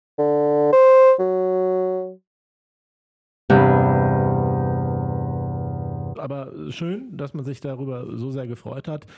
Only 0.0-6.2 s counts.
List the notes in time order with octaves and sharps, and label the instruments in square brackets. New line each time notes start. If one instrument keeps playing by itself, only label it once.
[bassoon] D3
C5
F#3
[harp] E2 G2 C3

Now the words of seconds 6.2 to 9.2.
Aber schön, dass man sich darüber so sehr gefreut hat.